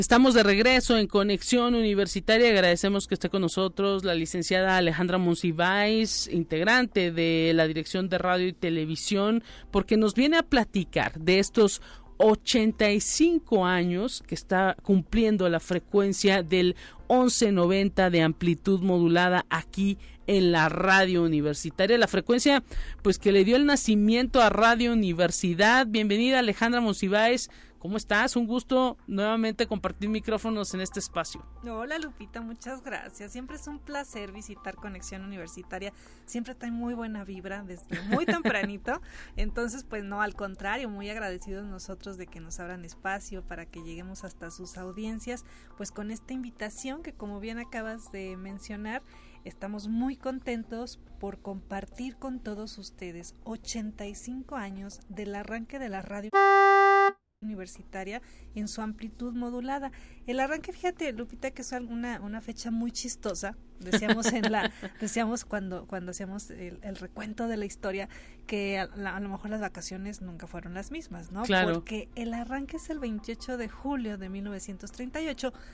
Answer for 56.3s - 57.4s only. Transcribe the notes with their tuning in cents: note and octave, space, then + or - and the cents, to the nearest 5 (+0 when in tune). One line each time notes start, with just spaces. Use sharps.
G4 +10